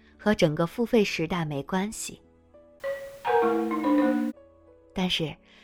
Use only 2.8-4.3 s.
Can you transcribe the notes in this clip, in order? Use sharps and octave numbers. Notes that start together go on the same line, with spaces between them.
C#5
A#4 B4 F#5 G#5 A#5
A3 E4
D#4
D4 C5
A#3 C5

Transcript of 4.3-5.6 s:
但是，